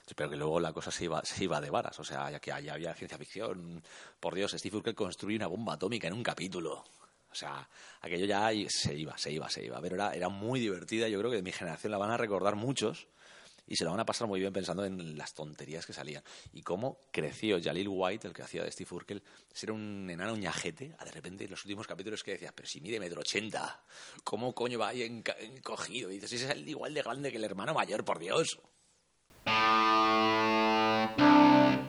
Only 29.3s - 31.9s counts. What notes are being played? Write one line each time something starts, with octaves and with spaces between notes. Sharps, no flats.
A2
C2 D4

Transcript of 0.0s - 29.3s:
Pero que luego la cosa se iba, se iba de varas. O sea, ya que allá había ciencia ficción. Por Dios, Steve Urkel construye una bomba atómica en un capítulo. O sea, aquello ya se iba, se iba, se iba. Pero era, era muy divertida. Yo creo que de mi generación la van a recordar muchos. Y se la van a pasar muy bien pensando en las tonterías que salían. Y cómo creció Jalil White, el que hacía de Steve Urkel, ser un enano ñajete. A de repente en los últimos capítulos que decías, pero si mide metro ochenta, ¿cómo coño va ahí encogido? Y dices, es el igual de grande que el hermano mayor, por Dios.